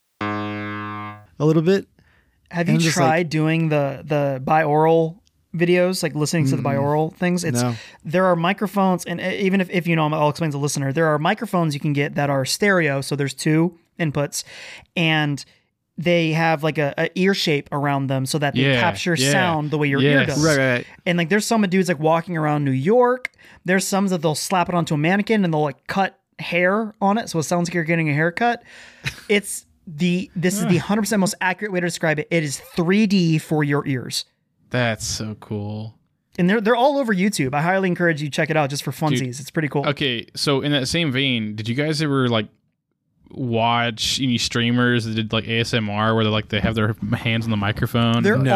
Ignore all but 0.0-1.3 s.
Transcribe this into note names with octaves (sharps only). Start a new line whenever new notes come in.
G#2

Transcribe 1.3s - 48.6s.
a little bit. Have And you tried like- doing the the binaural videos, like listening to the binaural things? It's no. there are microphones, and uh, even if, if you know, I'll explain to the listener. There are microphones you can get that are stereo, so there's two inputs, and they have like a, a ear shape around them so that they Yeah, capture yeah. sound the way your ear Yes. does. Right, right, right. And like there's some dudes like walking around New York. There's some that they'll slap it onto a mannequin and they'll like cut hair on it, so it sounds like you're getting a haircut. It's the this is the 100% most accurate way to describe it. It is 3D for your ears. that's so cool. And they're they're all over YouTube. I highly encourage you check it out just for funsies. it's pretty cool. Okay, so in that same vein, did you guys ever like watch any streamers that did like ASMR where they like they have their hands on the microphone? They're No.